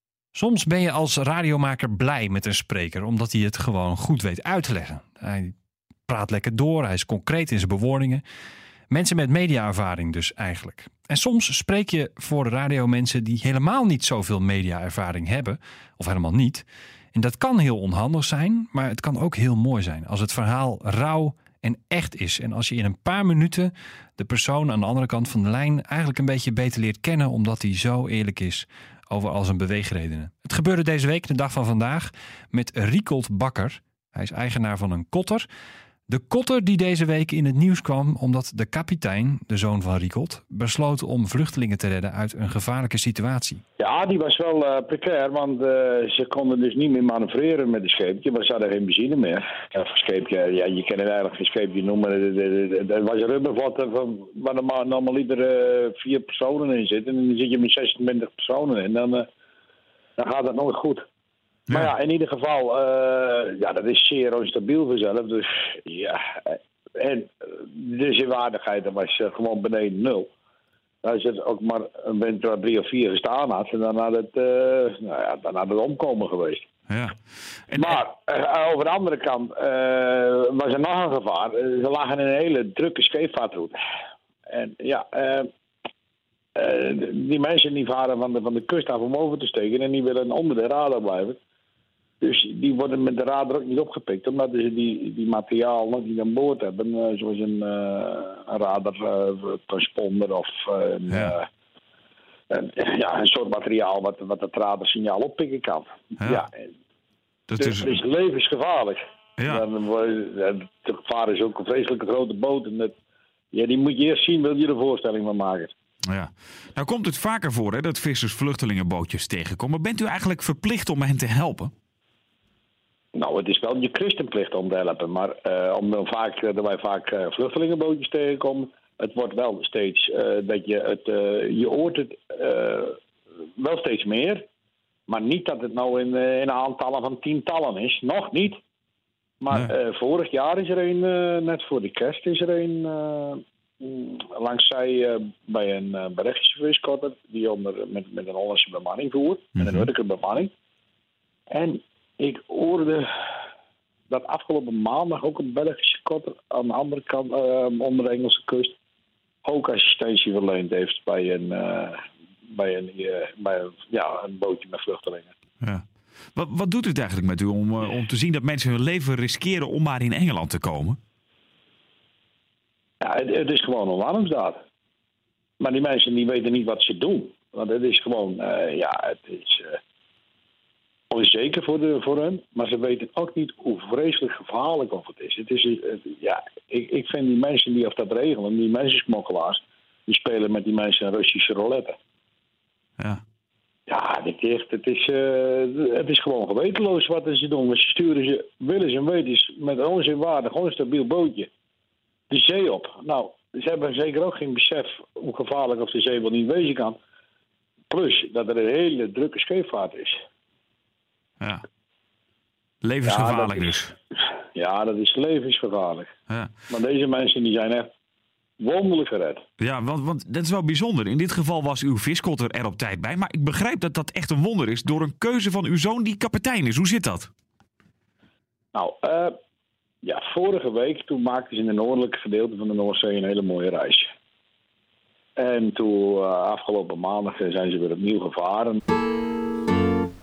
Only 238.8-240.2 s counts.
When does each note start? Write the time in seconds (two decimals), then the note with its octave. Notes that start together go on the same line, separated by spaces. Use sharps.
238.88 A#3 E4 G#4 A4
239.67 F#2 A#3 F4 A4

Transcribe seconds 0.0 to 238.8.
Soms ben je als radiomaker blij met een spreker, omdat hij het gewoon goed weet uit te leggen. Hij praat lekker door, hij is concreet in zijn bewoordingen. Mensen met mediaervaring dus eigenlijk. En soms spreek je voor de radiomensen die helemaal niet zoveel mediaervaring hebben, of helemaal niet. En dat kan heel onhandig zijn, maar het kan ook heel mooi zijn als het verhaal rauw en echt is. En als je in een paar minuten de persoon aan de andere kant van de lijn eigenlijk een beetje beter leert kennen, omdat hij zo eerlijk is over al zijn beweegredenen. Het gebeurde deze week, de dag van vandaag, met Riekold Bakker. Hij is eigenaar van een kotter. De kotter die deze week in het nieuws kwam omdat de kapitein, de zoon van Riekold, besloot om vluchtelingen te redden uit een gevaarlijke situatie. Ja, die was wel eh precair, want eh, ze konden dus niet meer manoeuvreren met het scheepje, maar ze hadden geen benzine meer. Ja, scheepje, ja, je kan het eigenlijk geen scheepje noemen. Er- Er was een rubbervat waar maar normaliter eh, vier personen in zitten. En dan zit je met 26 personen in, dan, eh, dan gaat dat nooit goed. Maar ja, in ieder geval, eh, ja, dat is zeer onstabiel vanzelf. Dus ja, eh, en eh, de zeewaardigheid dat was gewoon beneden nul. Als het ook maar een winter waar drie of vier gestaan had, en dan had het, eh, nou ja, dan had het omkomen geweest. Ja. En, Maar over de andere kant was er nog een gevaar. Ze lagen in een hele drukke scheepvaartroute. En ja, die mensen die varen van de, van de kust af om over te steken en die willen onder de radar blijven. Dus die worden met de radar ook niet opgepikt, omdat ze die, die materiaal nog niet aan boord hebben, eh, zoals een, eh een of eh, een, Ja. een- ja, een soort materiaal wat, wat het radarsignaal oppikken kan. Ja. Dat dus is, het is levensgevaarlijk. ja. Te gevaar is ook een vreselijke grote boot. En dat, ja, die moet je eerst zien, wil je er voorstelling van maken. Ja. Nou komt het vaker voor hè, dat vissers vluchtelingenbootjes tegenkomen. Bent u eigenlijk verplicht om hen te helpen? Nou, het is wel je christenplicht om te helpen. Maar eh, om dan vaak, eh, wij vaak eh, vluchtelingenbootjes tegenkomen, het wordt wel steeds dat je het, je hoort het wel steeds meer. Maar niet dat het nou in, in aantallen van tientallen is. Nog niet. Maar Nee. vorig jaar is er een, net voor de kerst is er een mm, langs zij bij een uh, Belgische viskotter die onder, met, met een Hollandse bemanning voert. Met een Urker bemanning. En ik hoorde dat afgelopen maandag ook een Belgische kotter aan de andere kant, eh, onder de Engelse kust, ook assistentie verleend heeft bij een, eh, bij een, eh, bij een, ja, een bootje met vluchtelingen. Ja. Wat, wat doet het eigenlijk met u om, eh, om te zien dat mensen hun leven riskeren om maar in Engeland te komen? Ja, het, het is gewoon een warmsdaad. Maar die mensen die weten niet wat ze doen. Want het is gewoon, ja, het is onzeker voor, de, voor hen. Maar ze weten ook niet hoe vreselijk gevaarlijk of het is. Het is eh, ja, ik, ik vind die mensen die of dat regelen, die mensensmokkelaars, die spelen met die mensen een Russische roulette. Ja. Ja, dit echt, het, is, eh, het is gewoon gewetenloos wat ze doen. Want ze sturen ze, willen ze en weten ze, met onzin waarde, gewoon een stabiel bootje, de zee op. Nou, ze hebben zeker ook geen besef hoe gevaarlijk of de zee wel niet wezen kan. Plus dat er een hele drukke scheepvaart is. Ja. Levensgevaarlijk Ja, dus. Ja, dat is levensgevaarlijk. Ja. Maar deze mensen die zijn echt wonderlijk gered. Ja, want, want dat is wel bijzonder. In dit geval was uw viskotter er op tijd bij. Maar ik begrijp dat dat echt een wonder is door een keuze van uw zoon die kapitein is. Hoe zit dat? Nou, eh, ja, vorige week toen maakten ze in het noordelijke gedeelte van de Noordzee een hele mooie reis. En toen, eh, afgelopen maandag, zijn ze weer opnieuw gevaren.